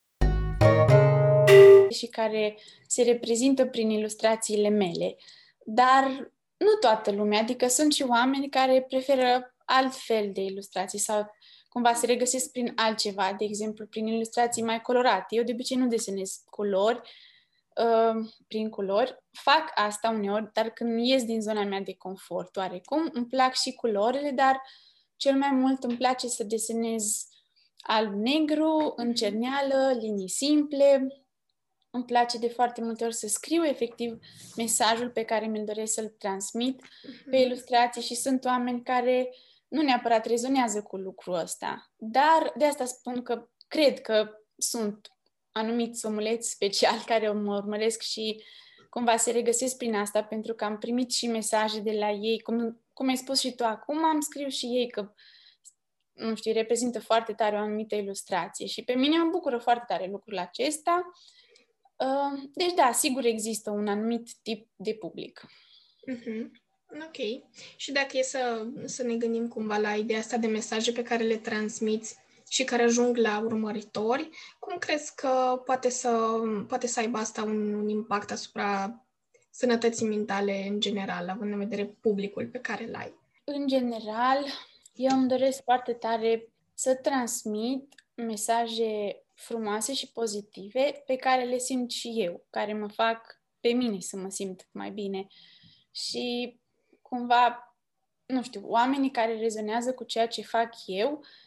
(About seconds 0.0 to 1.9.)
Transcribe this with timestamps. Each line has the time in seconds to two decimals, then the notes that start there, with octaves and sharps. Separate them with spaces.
0.21 G#1 F#4
0.61 A2 D#3 A#4 C#5
0.88 A#2 C#3 G#3 A4
1.48 G4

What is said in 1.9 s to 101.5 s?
și care se reprezintă prin ilustrațiile mele. Dar nu toată lumea, adică sunt și oameni care preferă alt fel de ilustrații sau cumva se regăsesc prin altceva, de exemplu, prin ilustrații mai colorate. Eu de obicei nu desenez culori uh, prin culori. Fac asta uneori, dar când ies din zona mea de confort, oarecum, îmi plac și culorile, dar cel mai mult îmi place să desenez alb-negru, în cerneală, linii simple. Îmi place de foarte multe ori să scriu efectiv mesajul pe care mi-l doresc să-l transmit pe mhm. ilustrații și sunt oameni care uh, nu neapărat rezonează cu lucrul ăsta, dar de asta spun că cred că sunt anumiți omuleți speciali care mă urmăresc și cumva se regăsesc prin asta, pentru că am primit și mesaje de la ei, cum, cum ai spus și tu acum, am scris și ei că nu știu, reprezintă foarte tare o anumită ilustrație și pe mine mă bucură foarte tare lucrul acesta. Uh, deci da, sigur există un anumit tip de public. Uh-huh. Ok. Și dacă e să, să ne gândim cumva la ideea asta de mesaje pe care le transmiți, și care ajung la urmăritori, cum crezi că poate să, poate să aibă asta un, un impact asupra sănătății mentale în general, având în vedere publicul pe care îl ai? În general, eu îmi doresc foarte tare să transmit mesaje frumoase și pozitive pe care le simt și eu, care mă fac pe mine să mă simt mai bine. Și cumva, nu știu, oamenii care rezonează cu ceea ce fac eu,